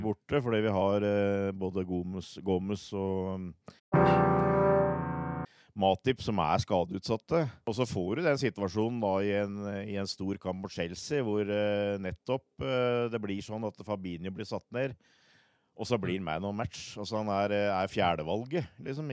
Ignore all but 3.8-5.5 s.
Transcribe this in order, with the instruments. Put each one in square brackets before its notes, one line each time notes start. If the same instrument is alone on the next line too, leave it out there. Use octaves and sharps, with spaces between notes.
[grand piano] E2 C#3 F3 [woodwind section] G3